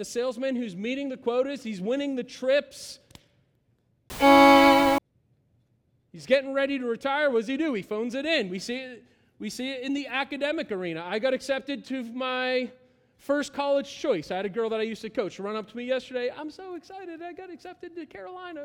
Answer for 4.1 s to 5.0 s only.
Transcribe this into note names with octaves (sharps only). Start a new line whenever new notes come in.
C#4 E4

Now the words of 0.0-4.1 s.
The salesman who's meeting the quotas, he's winning the trips.